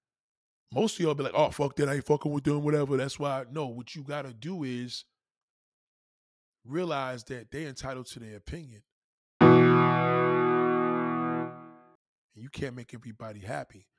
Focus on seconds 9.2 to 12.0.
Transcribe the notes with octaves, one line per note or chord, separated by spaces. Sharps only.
B2 E3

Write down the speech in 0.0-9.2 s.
Most of y'all be like, oh fuck that, I ain't fucking with them, whatever. That's why no, what you gotta do is realize that they're entitled to their opinion.